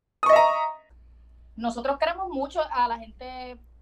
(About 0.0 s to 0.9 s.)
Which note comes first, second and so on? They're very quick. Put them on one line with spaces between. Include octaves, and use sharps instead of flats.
D#6 C#6 D#5 E5 A#5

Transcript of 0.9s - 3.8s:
nosotros queremos mucho a la gente